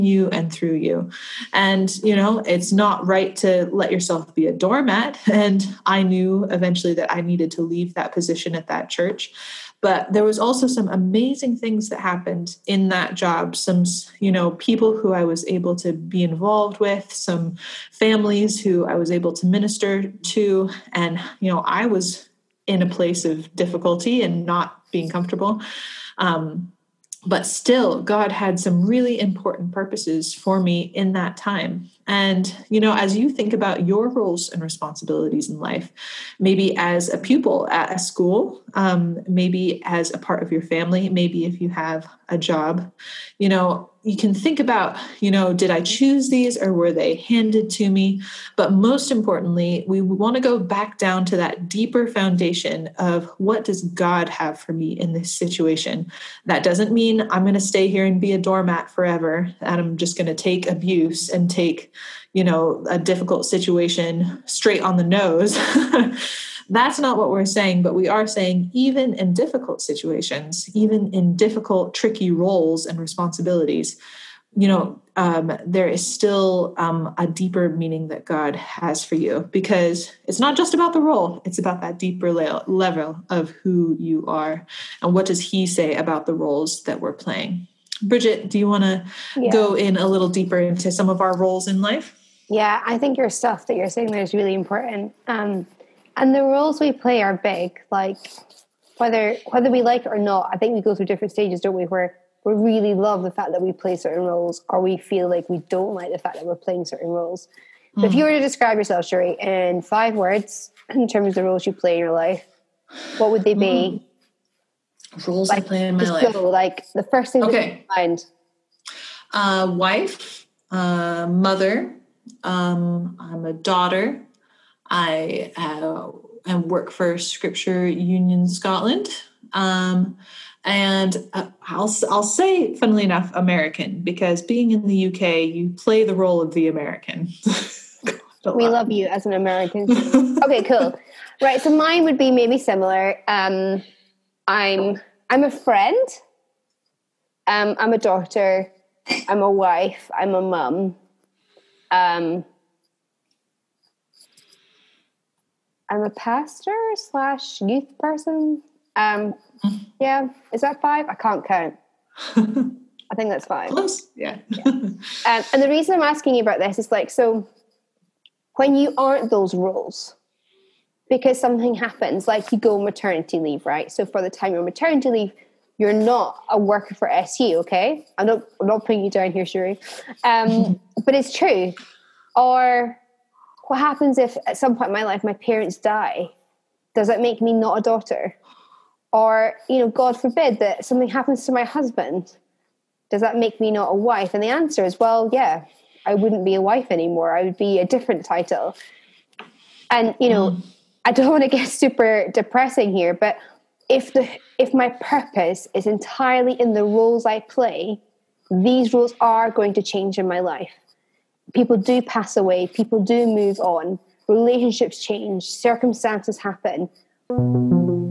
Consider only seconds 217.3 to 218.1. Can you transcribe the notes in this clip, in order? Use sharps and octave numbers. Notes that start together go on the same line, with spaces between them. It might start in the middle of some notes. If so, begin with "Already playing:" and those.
Already playing: B3
B2
B2
F3
F3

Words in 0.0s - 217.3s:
you and through you. And you know it's not right to let yourself be a doormat. And i knew eventually that i needed to leave that position at that church but there was also some amazing things that happened in that job. Some you know people who i was able to be involved with some families who i was able to minister to. And you know i was in a place of difficulty and not being comfortable. Um, but still god had some really important purposes for me in that time And, you know, as you think about your roles and responsibilities in life, maybe as a pupil at a school, um, maybe as a part of your family, maybe if you have a job, you know, you can think about, you know, did I choose these or were they handed to me? But most importantly, we want to go back down to that deeper foundation of what does God have for me in this situation? That doesn't mean I'm going to stay here and be a doormat forever and I'm just going to take abuse and take, you know, a difficult situation straight on the nose. That's not what we're saying, but we are saying even in difficult situations, even in difficult, tricky roles and responsibilities, you know, um, there is still um, a deeper meaning that God has for you because it's not just about the role, it's about that deeper le- level of who you are and what does He say about the roles that we're playing. Bridget, do you want to yeah. go in a little deeper into some of our roles in life? Yeah, I think your stuff that you're saying there is really important. Um, and the roles we play are big. Like whether whether we like it or not, I think we go through different stages, don't we? Where we really love the fact that we play certain roles, or we feel like we don't like the fact that we're playing certain roles. Mm. if you were to describe yourself, Cherie, in five words in terms of the roles you play in your life, what would they be? Mm. Roles like, I play in my life. Go, like the first thing okay. mind. Uh, wife, uh, mother. Um, I'm a daughter. I uh, I work for Scripture Union Scotland. Um, and uh, I'll, I'll say, funnily enough, American, because being in the UK, you play the role of the American. we love you as an American. okay, cool. Right, so mine would be maybe similar. Um, I'm I'm a friend. Um, I'm a daughter. I'm a wife. I'm a mum. Um, I'm a pastor slash youth person. Um, yeah, is that five? I can't count. I think that's five. Close. Yeah. yeah. Um, and the reason I'm asking you about this is like, so when you aren't those roles, because something happens, like you go maternity leave, right? So for the time you're maternity leave, you're not a worker for SU, okay? I'm not, I'm not putting you down here, Cherie. Um, but it's true. Or what happens if at some point in my life my parents die? Does that make me not a daughter? Or, you know, God forbid that something happens to my husband. Does that make me not a wife? And the answer is, well, yeah, I wouldn't be a wife anymore. I would be a different title. And, you know, mm. I don't want to get super depressing here, but if the if my purpose is entirely in the roles I play, these roles are going to change in my life people do pass away, people do move on, relationships change, circumstances happen.